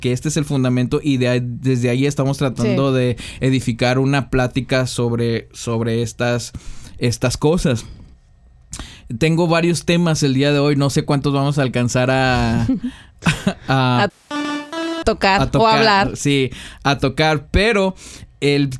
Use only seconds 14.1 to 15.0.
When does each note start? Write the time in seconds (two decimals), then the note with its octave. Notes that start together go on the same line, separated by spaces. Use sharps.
14.31 D4
14.45 D4
14.73 E4